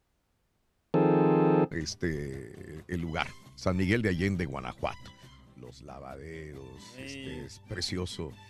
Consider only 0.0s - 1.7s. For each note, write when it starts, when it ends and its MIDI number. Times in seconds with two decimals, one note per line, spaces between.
0.94 1.64 51
0.94 1.64 53
0.94 1.64 60
0.94 1.64 68
0.94 1.64 69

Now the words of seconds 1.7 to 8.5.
Este, el lugar, San Miguel de Allende, Guanajuato. Los lavaderos, este, es precioso.